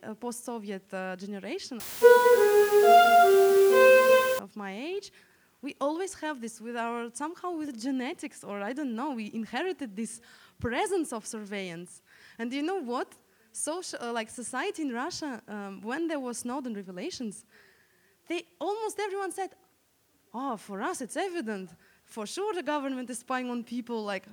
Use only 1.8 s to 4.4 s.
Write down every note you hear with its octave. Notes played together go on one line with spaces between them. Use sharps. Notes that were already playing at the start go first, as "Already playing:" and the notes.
B4
G#4
F5
G4
C5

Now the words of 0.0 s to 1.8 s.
uh, post-Soviet uh, generation